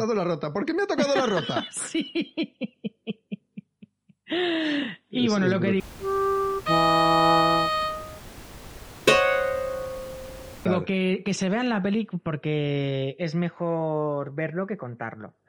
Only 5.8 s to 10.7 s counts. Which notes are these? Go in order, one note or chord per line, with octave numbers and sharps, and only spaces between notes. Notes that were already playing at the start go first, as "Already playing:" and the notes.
G4
E3 D#5
C5 C#5 D#5 F#5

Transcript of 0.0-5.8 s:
pisado la rota, ¿por qué me ha tocado la rota? sí. Y bueno, lo que brutal.